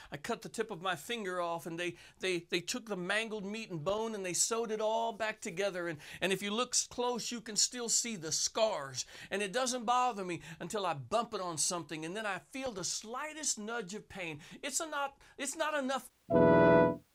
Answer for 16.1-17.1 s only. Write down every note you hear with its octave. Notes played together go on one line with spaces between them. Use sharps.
B1 E2 A#2 D4 B4 E5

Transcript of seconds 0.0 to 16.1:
I cut the tip of my finger off and they, they, they took the mangled meat and bone and they sewed it all back together. And, and if you look close, you can still see the scars. And it doesn't bother me until I bump it on something and then I feel the slightest nudge of pain. It's, a not, it's not enough